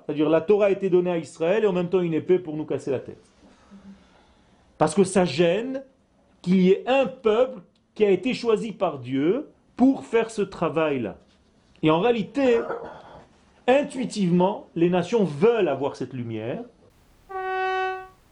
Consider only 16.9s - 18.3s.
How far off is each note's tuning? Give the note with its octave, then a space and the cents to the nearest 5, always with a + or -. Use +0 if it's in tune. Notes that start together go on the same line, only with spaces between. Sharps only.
F#4 +30